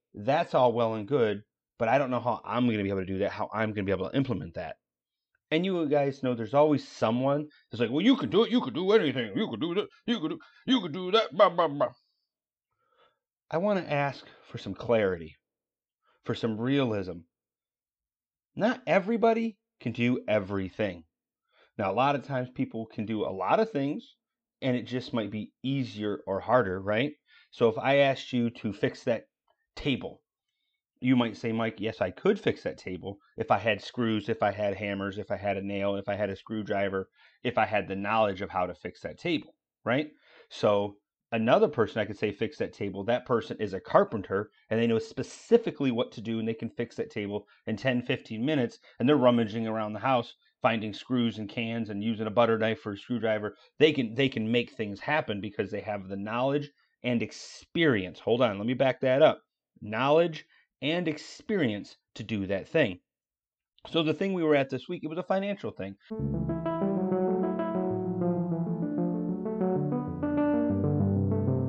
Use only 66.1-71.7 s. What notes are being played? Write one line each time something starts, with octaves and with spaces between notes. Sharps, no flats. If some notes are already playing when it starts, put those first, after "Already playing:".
Already playing: A3
C#2
E3
E4
E4
G3
F#3
F#3
A3
E4
E4
F#3
A2
F3
F3
E3
E3
A3
D4
F3
A3
F#3
A3
F#3
D3
B3
F2
D4
D4
A#3
G2
D3
G2
C3
A3
C3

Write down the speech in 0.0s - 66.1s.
that's all well and good, but I don't know how I'm going to be able to do that, how I'm going to be able to implement that. And you guys know there's always someone that's like, well, you can do it, you can do anything, you can do that, you can do, you can do that. I want to ask for some clarity, for some realism, not everybody can do everything. Now, a lot of times people can do a lot of things and it just might be easier or harder, right? So if I asked you to fix that table, you might say, Mike, yes, I could fix that table if I had screws, if I had hammers, if I had a nail, if I had a screwdriver, if I had the knowledge of how to fix that table, right? So another person I could say fix that table. That person is a carpenter and they know specifically what to do and they can fix that table in 10, 15 minutes and they're rummaging around the house finding screws and cans and using a butter knife for a screwdriver. They can they can make things happen because they have the knowledge and experience. Hold on, let me back that up. Knowledge and experience to do that thing. So the thing we were at this week, it was a financial thing.